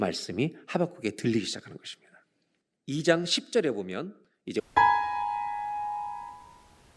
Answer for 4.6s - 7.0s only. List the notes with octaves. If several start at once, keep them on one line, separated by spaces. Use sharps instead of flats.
G#5 A#5 B5 G#6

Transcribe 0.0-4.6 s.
말씀이 하박국에 들리기 시작하는 것입니다. 2장 10절에 보면 이제